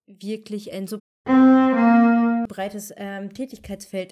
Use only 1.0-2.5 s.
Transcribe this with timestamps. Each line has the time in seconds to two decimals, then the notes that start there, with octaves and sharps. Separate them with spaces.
1.27 C4
1.76 A#3